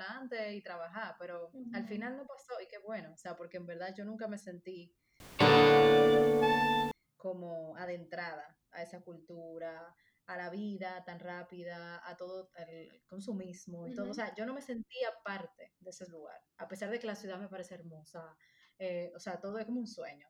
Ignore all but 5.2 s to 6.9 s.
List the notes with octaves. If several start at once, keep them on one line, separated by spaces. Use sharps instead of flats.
D3 A#3 B3 A4 C#5 D5
A5